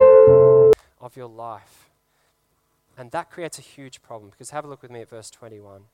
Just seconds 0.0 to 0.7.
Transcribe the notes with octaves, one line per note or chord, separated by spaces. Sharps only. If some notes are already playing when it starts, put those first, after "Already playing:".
Already playing: A4 C5
C3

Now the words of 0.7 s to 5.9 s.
of your life. And that creates a huge problem because have a look with me at verse 21.